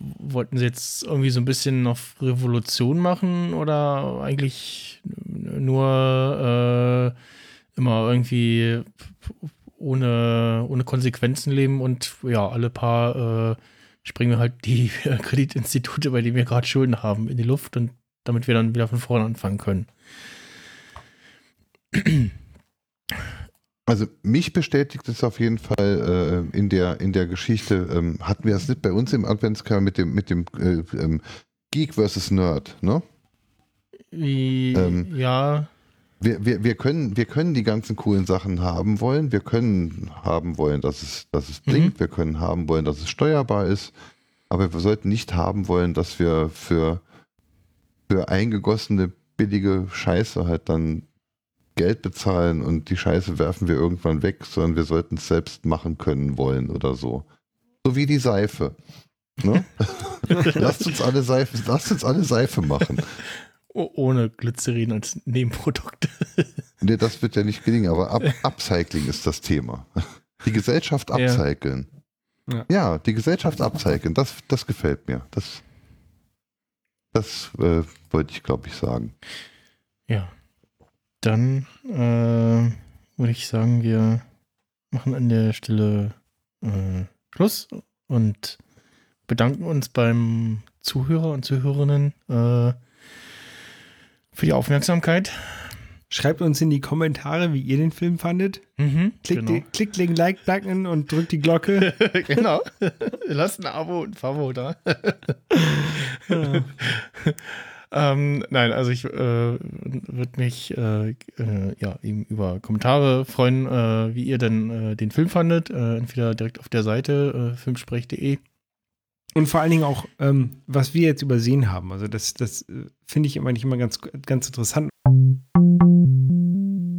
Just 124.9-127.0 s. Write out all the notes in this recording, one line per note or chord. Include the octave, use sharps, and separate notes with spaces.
C3
F3
F3
C3
F3
G3
F3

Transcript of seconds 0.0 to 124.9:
wollten sie jetzt irgendwie so ein bisschen auf Revolution machen oder eigentlich nur äh, immer irgendwie ohne, ohne Konsequenzen leben und ja, alle paar äh, springen halt die Kreditinstitute, bei denen wir gerade Schulden haben, in die Luft und damit wir dann wieder von vorne anfangen können. Also mich bestätigt es auf jeden Fall äh, in der in der Geschichte. Ähm, hatten wir das nicht bei uns im Adventskalender mit dem mit dem äh, ähm, Geek versus Nerd, ne? Wie, Ähm, ja, Wir, wir, wir, können, wir können die ganzen coolen Sachen haben wollen. Wir können haben wollen, dass es, dass es blinkt. Wir können haben wollen, dass es steuerbar ist. Aber wir sollten nicht haben wollen, dass wir für, für eingegossene billige Scheiße halt dann Geld bezahlen und die Scheiße werfen wir irgendwann weg, sondern wir sollten es selbst machen können wollen oder so. So wie die Seife. Ne? lasst uns alle Seife, lasst uns alle Seife machen. ohne Glycerin als Nebenprodukt. Nee, das wird ja nicht gelingen, aber Up Upcycling ist das Thema. Die Gesellschaft Ja. upcyclen. Ja, die Gesellschaft abzeichnen, das, das gefällt mir. Das, das äh, wollte ich, glaube ich, sagen. Ja. Dann äh, würde ich sagen, wir machen an der Stelle äh, Schluss und bedanken uns beim Zuhörer und Zuhörerinnen äh, für die Aufmerksamkeit. Schreibt uns in die Kommentare, wie ihr den Film fandet. Mhm, Klickt, genau. den, klickt den Like-Button und drückt die Glocke. genau. Lasst ein Abo und ein Favo da. ähm, nein, also ich äh, würde mich äh, äh, ja, eben über Kommentare freuen, äh, wie ihr denn äh, den Film fandet. Äh, entweder direkt auf der Seite filmsprech.de. Und vor allen Dingen auch, ähm, was wir jetzt übersehen haben. Also das, das finde ich immer nicht immer ganz, ganz interessant.